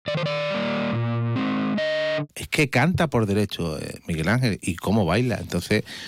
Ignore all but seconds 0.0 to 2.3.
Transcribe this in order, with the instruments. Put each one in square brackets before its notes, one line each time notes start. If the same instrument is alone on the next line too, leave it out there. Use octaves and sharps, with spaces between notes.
[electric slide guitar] D#3 D5
C5
D5
G3 A#3
A#2
G#3 C4
D3 D#5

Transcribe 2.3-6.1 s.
Es que canta por derecho eh, Miguel Ángel y cómo baila. Entonces,